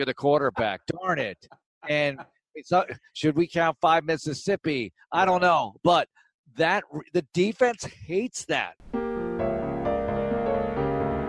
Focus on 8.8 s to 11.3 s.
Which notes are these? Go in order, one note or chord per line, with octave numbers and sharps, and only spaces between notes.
A#3 G4
F3
C#2 C#5 E5
C#3
C#2 A#4 D5
C#2
A#4 D5
A#3
A4 C#5
C#2
C#3 G4 A#4
D2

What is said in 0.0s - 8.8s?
you're the quarterback. Darn it. And should we count five Mississippi? I don't know, but that the defense hates that